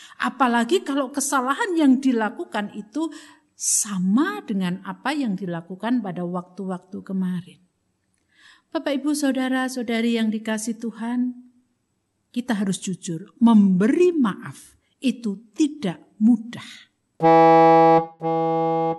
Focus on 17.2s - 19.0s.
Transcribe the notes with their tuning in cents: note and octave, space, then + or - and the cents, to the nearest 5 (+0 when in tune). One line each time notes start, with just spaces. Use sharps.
E3 -10
E3 -15